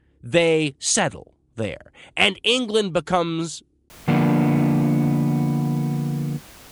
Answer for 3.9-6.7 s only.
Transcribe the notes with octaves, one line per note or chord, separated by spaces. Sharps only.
D3 F3 A#3 B3 D4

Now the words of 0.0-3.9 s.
they settle there. And England becomes